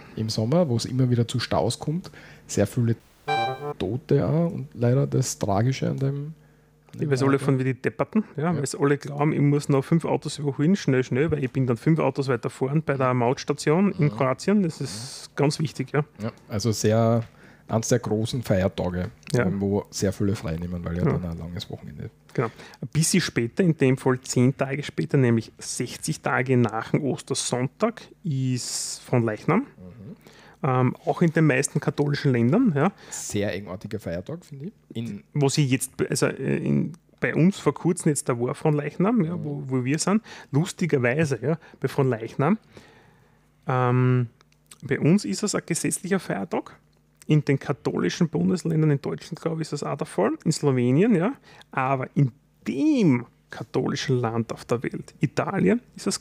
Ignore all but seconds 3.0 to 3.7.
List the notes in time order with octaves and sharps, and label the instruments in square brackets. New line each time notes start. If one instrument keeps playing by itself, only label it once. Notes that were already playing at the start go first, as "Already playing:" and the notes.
[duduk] D3 [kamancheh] G5
[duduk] A#2
C3
D3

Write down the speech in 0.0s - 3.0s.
Im Sommer, wo es immer wieder zu Staus kommt. Sehr viele